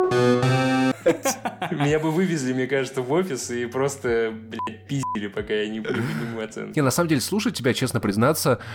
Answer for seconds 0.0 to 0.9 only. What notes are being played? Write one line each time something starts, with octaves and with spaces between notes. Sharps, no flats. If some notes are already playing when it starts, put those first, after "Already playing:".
Already playing: F#4
B2 B3
C3 C4